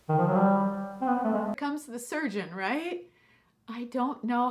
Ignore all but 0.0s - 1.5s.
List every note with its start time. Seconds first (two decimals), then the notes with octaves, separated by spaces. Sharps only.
0.09 D#3
0.18 F3
0.27 F#3
0.35 G3
1.01 C4
1.07 B3
1.25 A3
1.33 G#3